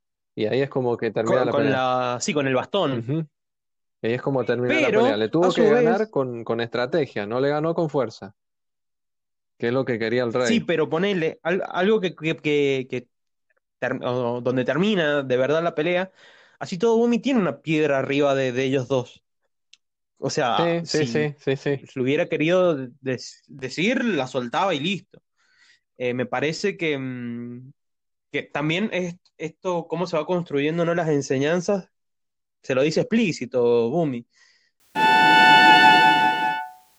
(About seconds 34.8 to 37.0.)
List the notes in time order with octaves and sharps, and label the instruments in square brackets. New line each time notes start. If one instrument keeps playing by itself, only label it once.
[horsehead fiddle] F#5 A5